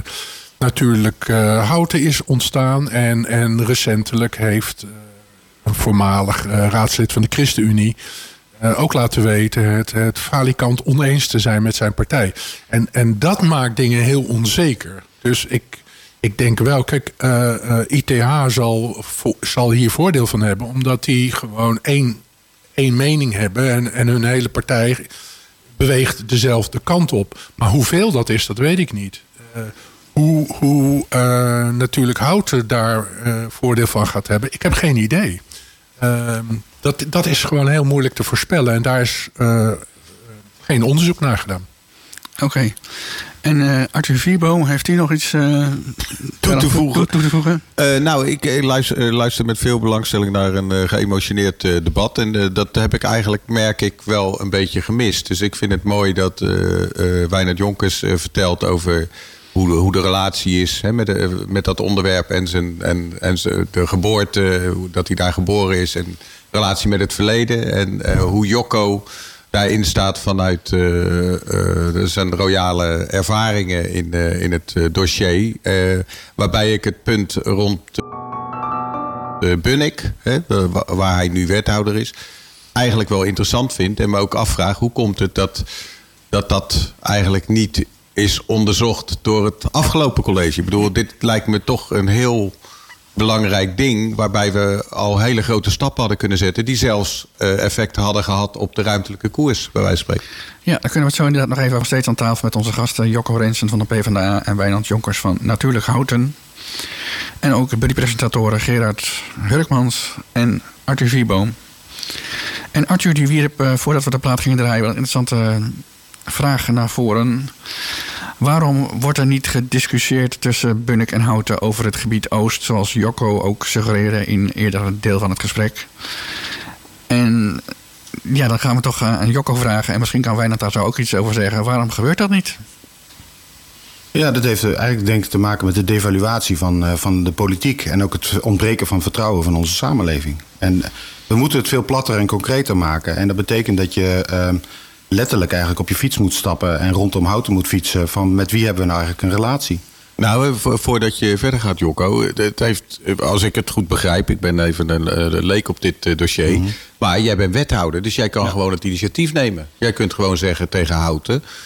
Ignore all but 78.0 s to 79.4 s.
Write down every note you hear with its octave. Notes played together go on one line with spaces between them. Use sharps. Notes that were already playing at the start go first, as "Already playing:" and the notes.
Already playing: B2 G#3 D6
B2 C#6
B2 C#6
B2 E6
D6
B2 E6
D4 D6
B2
D6